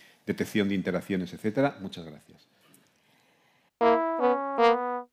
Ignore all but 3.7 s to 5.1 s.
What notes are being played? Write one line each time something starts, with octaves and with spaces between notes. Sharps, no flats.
A#3 E4
B3 C#4
A#3 B3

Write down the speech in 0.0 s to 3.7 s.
detección de interacciones, etcétera? Muchas gracias.